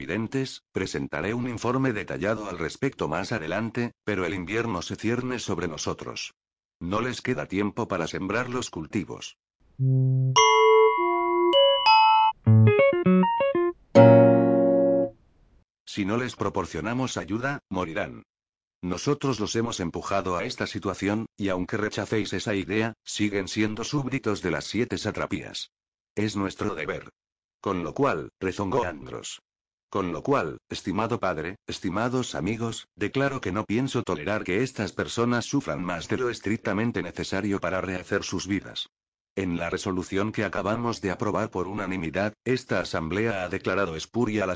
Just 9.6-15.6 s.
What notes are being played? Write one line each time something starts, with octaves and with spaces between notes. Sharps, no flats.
C3
A4 B5 C#6 C7
F4
C#5 F#7
A5 E6
A2
G#4
C#5
F4
F#3
A#5
C#5
F4
A#2 F#3 C#4